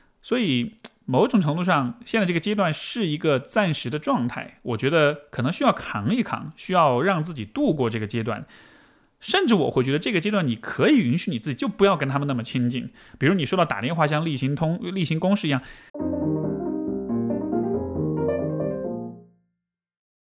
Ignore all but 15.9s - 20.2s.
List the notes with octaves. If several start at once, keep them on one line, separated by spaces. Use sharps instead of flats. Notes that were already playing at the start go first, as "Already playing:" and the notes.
D4
F2 D#4
D4
D#3 G3 D#4
D#4
C2 D4
F4
C3 G3 D#4
C2
A#2 G3
C2 D4
D#4
A#2 F3 G#3 F4
G4
F1 G#4
D#2 D#3 G#3
F2 A#4
D5
C3 D#3 G#3 D5
C5
C2 D5
C5
A#2 F3 G#3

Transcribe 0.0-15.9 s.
所以某种程度上，现在这个阶段是一个暂时的状态，我觉得可能需要扛一扛，需要让自己度过这个阶段。甚至我会觉得这个阶段你可以允许你自己就不要跟他们那么亲近，比如你说到打电话像例行通例行公事一样，